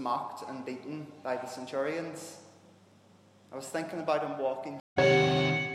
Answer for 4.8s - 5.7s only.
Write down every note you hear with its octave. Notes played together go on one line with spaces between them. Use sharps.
C3 D#3 G4 C#5 F#5